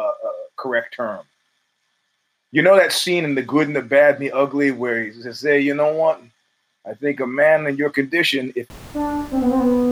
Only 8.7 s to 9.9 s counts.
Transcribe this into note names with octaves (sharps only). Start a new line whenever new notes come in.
D4
C4
B3
C4
B3